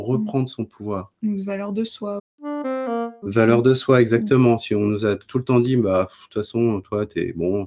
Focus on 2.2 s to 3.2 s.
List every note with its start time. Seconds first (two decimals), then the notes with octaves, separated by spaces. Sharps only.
2.41 D4
2.64 C4
2.87 A#3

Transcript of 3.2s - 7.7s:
Aussi. Valeur de soi, exactement. Si on nous a tout le temps dit, bah, de toute façon, toi, t'es bon,